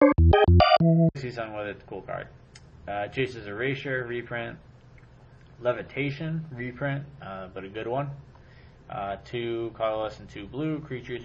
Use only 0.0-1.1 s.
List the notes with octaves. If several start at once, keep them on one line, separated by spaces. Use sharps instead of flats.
D4 C5 C#5
E2
G#4 D#5 G5
F2
D#5 F5 F#5 D6
E3